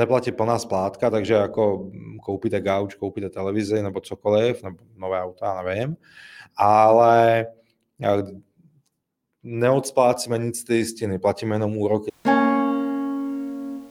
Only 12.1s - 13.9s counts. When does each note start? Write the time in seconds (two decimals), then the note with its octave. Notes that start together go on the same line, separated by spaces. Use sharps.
12.25 A#3 C#4 G#5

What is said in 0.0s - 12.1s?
neplatí plná splátka, takže jako koupíte gauč, koupíte televizi nebo cokoliv, nebo nové auta, nevím. Ale neodsplácíme nic té jistiny, platíme jenom úroky.